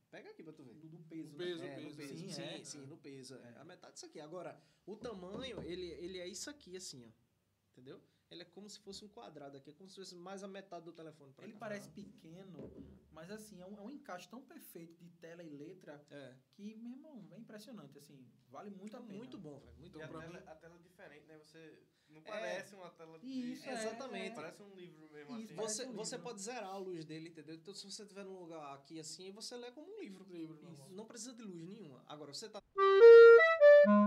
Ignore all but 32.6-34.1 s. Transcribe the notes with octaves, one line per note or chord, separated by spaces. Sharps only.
G4
A#4
E5
D5
G#3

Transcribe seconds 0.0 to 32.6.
Pega aqui pra tu ver. Do, do peso, O peso, né? é, peso, no peso. sim, Sim, é. sim, no peso. É. A metade disso aqui. Agora, o tamanho, ele, ele é isso aqui, assim, ó. Entendeu? Ele é como se fosse um quadrado aqui. É como se fosse mais a metade do telefone pra Ele cá. parece pequeno, mas assim, é um, é um encaixe tão perfeito de tela e letra É. que, meu irmão, é impressionante, assim, vale muito a pena. Muito bom, velho. Muito E a bom. tela, a tela é diferente, né? Você não parece uma tela de... Isso, é, Exatamente. Parece um livro mesmo Isso, assim. Você, um você livro. pode zerar a luz dele, entendeu? Então, se você estiver num lugar aqui assim, você lê como um livro. Livro, Isso. normal. Não precisa de luz nenhuma. Agora, você tá